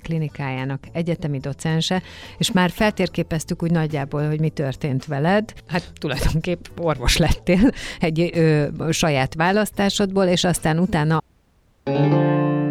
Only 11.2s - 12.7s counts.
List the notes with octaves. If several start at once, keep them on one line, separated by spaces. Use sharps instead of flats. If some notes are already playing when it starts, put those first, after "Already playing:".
C#3
D3
G3
F3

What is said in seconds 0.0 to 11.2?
klinikájának egyetemi docense, és már feltérképeztük úgy nagyjából, hogy mi történt veled. Hát tulajdonképp orvos lettél egy ö, saját választásodból, és aztán utána